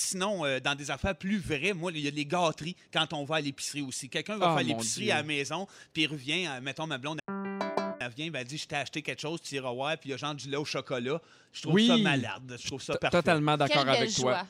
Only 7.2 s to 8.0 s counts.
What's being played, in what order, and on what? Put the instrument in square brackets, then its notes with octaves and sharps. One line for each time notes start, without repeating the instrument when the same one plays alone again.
[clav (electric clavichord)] G3
G4
[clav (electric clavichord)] D4 [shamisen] E4
[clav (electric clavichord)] G3 [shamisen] E4